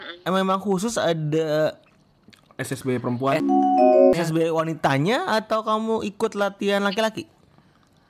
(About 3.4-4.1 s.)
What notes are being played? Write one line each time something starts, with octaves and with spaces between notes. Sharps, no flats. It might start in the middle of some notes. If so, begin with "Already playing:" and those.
Already playing: G#3 C#4 F4
F#5
F#5
C4 F#4 D#5
C#5